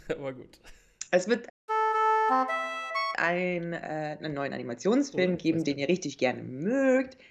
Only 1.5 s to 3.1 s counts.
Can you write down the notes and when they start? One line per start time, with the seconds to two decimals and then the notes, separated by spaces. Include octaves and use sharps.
1.69 A4
1.93 A4
2.30 C4
2.49 E5
2.95 C#6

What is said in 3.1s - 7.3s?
ein, äh, einen neuen Animationsfilm Oh, geben, den ihr richtig gerne mögt,